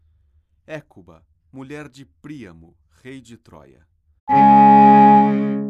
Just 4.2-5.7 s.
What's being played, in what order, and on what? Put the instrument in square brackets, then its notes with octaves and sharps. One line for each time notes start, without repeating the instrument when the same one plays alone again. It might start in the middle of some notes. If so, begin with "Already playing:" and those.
[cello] C#3 G#3 [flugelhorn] G#5